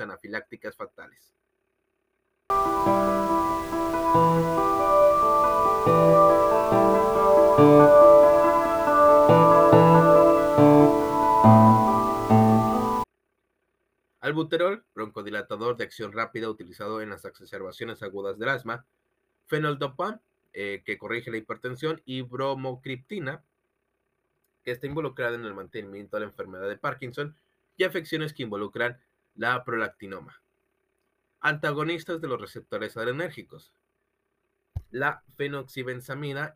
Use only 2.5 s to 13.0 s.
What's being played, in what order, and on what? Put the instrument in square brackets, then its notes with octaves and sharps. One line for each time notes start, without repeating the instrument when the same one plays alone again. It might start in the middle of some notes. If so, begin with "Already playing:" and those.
Already playing: [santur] G4 B4 E5
E4
[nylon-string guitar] G3 [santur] E4
[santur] B4
E4
E5
E4
B4
[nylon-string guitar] E3 [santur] E4
[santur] B4
G4
D5
D5
A3
B4
G4
[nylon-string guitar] E3 [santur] D5
[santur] G4
E4
A3
[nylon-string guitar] G3 [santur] E4
[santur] E4
G3
E4
[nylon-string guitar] D3 [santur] D5
[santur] D4
E4
E4
E4
E5
D4
A4
[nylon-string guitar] E3 [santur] D5
[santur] E4
[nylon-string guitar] E3 [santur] A4
[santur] D4
E4
E5
[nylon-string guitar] D3 [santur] A3
[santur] E4
B4
B4
[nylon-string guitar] A2 [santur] B3
[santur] E4
G4
E5
[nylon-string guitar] A2 [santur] A3
[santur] G4
B3